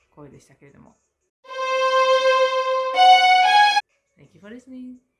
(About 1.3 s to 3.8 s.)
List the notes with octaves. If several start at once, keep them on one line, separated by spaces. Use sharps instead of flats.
C5
F#5
G#5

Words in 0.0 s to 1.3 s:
声でしたけれども。